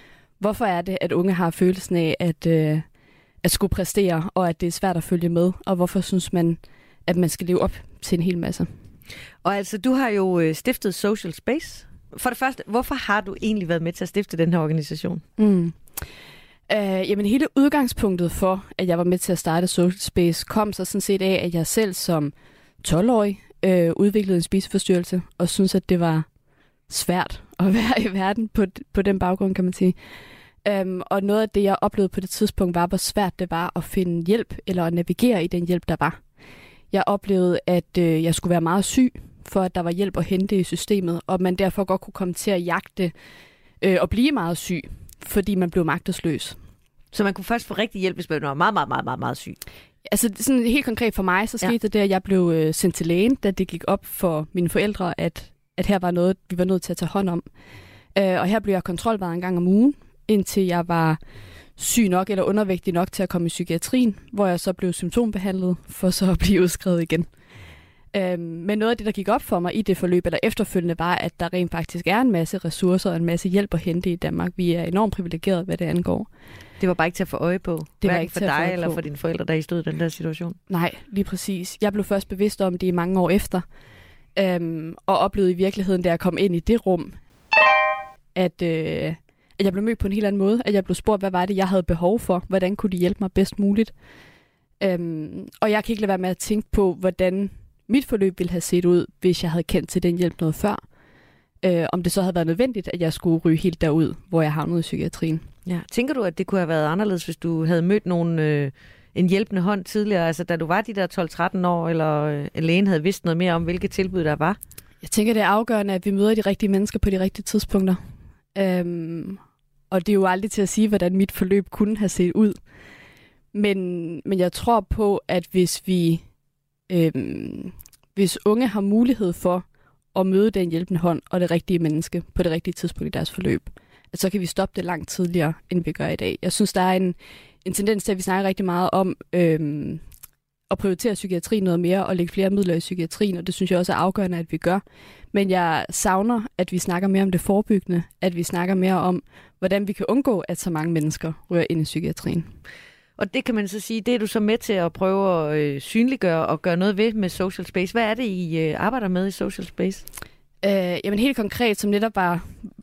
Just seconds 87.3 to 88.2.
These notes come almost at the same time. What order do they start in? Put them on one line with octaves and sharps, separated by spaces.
A5 D#5 C6 G5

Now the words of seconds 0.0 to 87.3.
Hvorfor er det, at unge har følelsen af at, øh, at skulle præstere, og at det er svært at følge med? Og hvorfor synes man, at man skal leve op til en hel masse? Og altså, du har jo øh, stiftet Social Space. For det første, hvorfor har du egentlig været med til at stifte den her organisation? Mm. Uh, jamen hele udgangspunktet for, at jeg var med til at starte Social Space, kom så sådan set af, at jeg selv som 12-årig uh, øh, udviklede en spiseforstyrrelse, og synes at det var svært at være i verden på, på den baggrund, kan man sige. Um, og noget af det, jeg oplevede på det tidspunkt, var, hvor svært det var at finde hjælp, eller at navigere i den hjælp, der var. Jeg oplevede, at uh, jeg skulle være meget syg, for at der var hjælp at hente i systemet, og man derfor godt kunne komme til at jagte uh, og blive meget syg, fordi man blev magtesløs. Så man kunne først få rigtig hjælp, hvis man var meget, meget, meget, meget, meget syg? Altså sådan helt konkret for mig, så skete ja. det, at jeg blev øh, sendt til lægen, da det gik op for mine forældre, at, at her var noget, vi var nødt til at tage hånd om. Øh, og her blev jeg kontrolvaret en gang om ugen, indtil jeg var syg nok eller undervægtig nok til at komme i psykiatrien, hvor jeg så blev symptombehandlet, for så at blive udskrevet igen. Øhm, men noget af det, der gik op for mig i det forløb, eller efterfølgende, var, at der rent faktisk er en masse ressourcer og en masse hjælp at hente i Danmark. Vi er enormt privilegerede, hvad det angår. Det var bare ikke til at få øje på? Det var ikke for dig eller på. for dine forældre, der I stod i den der situation? Nej, lige præcis. Jeg blev først bevidst om det i mange år efter, øhm, og oplevede i virkeligheden, da jeg kom ind i det rum,